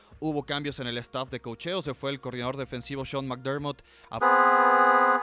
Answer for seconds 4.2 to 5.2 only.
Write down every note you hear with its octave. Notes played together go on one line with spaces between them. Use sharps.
B3 C4 G#4 B4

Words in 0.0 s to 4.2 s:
Hubo cambios en el staff de cocheo, se fue el coordinador defensivo Sean McDermott a